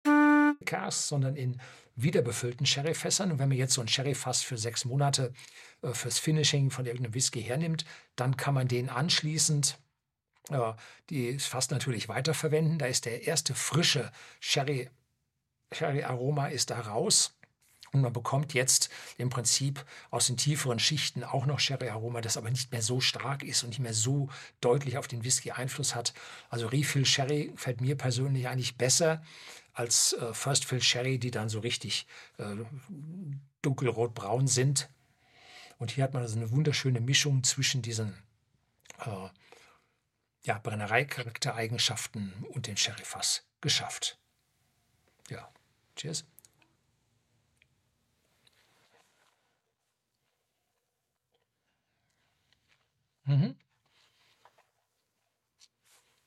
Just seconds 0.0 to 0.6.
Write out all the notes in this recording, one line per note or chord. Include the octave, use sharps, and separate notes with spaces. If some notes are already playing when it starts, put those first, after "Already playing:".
D4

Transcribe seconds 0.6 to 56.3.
Casks, sondern in wiederbefüllten Sherryfässern. Und wenn man jetzt so ein Sherryfass für sechs Monate äh, fürs Finishing von irgendeinem Whisky hernimmt, dann kann man den anschließend äh, die Fass natürlich weiterverwenden. Da ist der erste frische Sherry, Sherry-Aroma ist da raus. Und man bekommt jetzt im Prinzip aus den tieferen Schichten auch noch Sherry-Aroma, das aber nicht mehr so stark ist und nicht mehr so deutlich auf den Whisky Einfluss hat. Also Refill Sherry fällt mir persönlich eigentlich besser als äh, First Fill Sherry, die dann so richtig äh, dunkelrot-braun sind. Und hier hat man also eine wunderschöne Mischung zwischen diesen äh, ja, Brennereicharaktereigenschaften und den Sherryfass geschafft. Ja, cheers. Mhm.